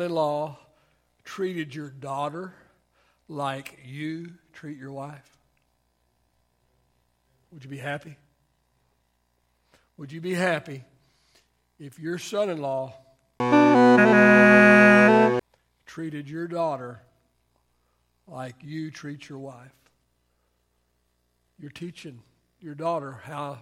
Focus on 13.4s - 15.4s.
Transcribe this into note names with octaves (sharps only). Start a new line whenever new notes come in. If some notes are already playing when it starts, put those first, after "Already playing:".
Already playing: B2
D4
B3
G#3
A3
G#3
A3